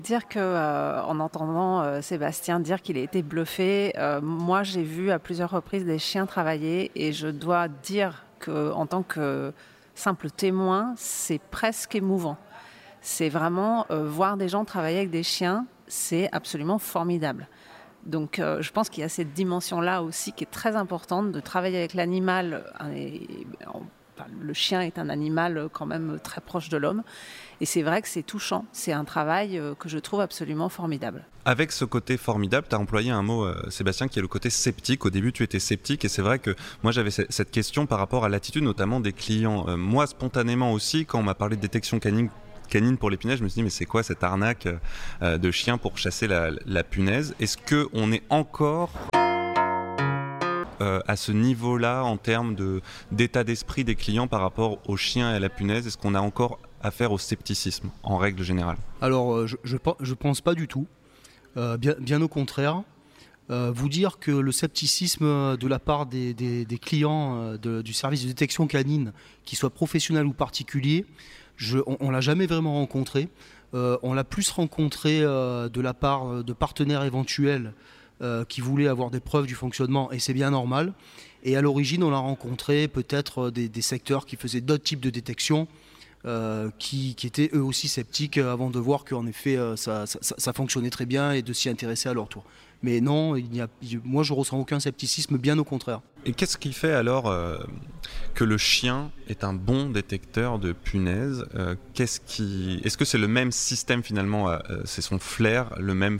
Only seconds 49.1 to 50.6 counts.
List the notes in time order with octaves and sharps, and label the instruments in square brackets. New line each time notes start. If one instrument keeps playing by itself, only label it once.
[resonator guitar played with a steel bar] F#2 F4
F#2
C#3
F3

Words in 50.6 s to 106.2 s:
euh, à ce niveau-là en termes de d'état d'esprit des clients par rapport aux chiens et à la punaise? Est-ce qu'on a encore affaire au scepticisme en règle générale? Alors euh, je, je, pense pas du tout. bien, au contraire. vous dire que le scepticisme de la part des, clients du service de détection canine, qu'ils soient professionnels ou particuliers, je, on, ne l'a jamais vraiment rencontré. Euh, on l'a plus rencontré euh, de la part euh, de partenaires éventuels qui voulaient avoir des preuves du fonctionnement, et c'est bien normal. Et à l'origine, on l'a rencontré peut-être des, secteurs qui faisaient d'autres types de détection, qui, étaient eux aussi sceptiques avant de voir qu'en effet ça, fonctionnait très bien et de s'y intéresser à leur tour. Mais non, moi je ressens aucun scepticisme, bien au contraire. Et qu'est-ce qui fait alors euh, que le chien est un bon détecteur de punaises euh, Qu'est-ce qui, est-ce que c'est le même système finalement euh, C'est son flair, le même